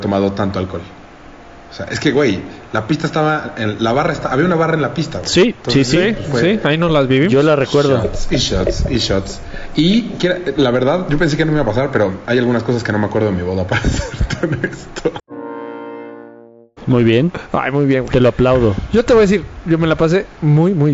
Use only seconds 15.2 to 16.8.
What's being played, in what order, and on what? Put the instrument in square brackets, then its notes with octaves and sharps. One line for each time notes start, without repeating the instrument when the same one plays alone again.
[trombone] A#2 [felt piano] D3 C#4 [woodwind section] D4 [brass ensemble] A#4 C5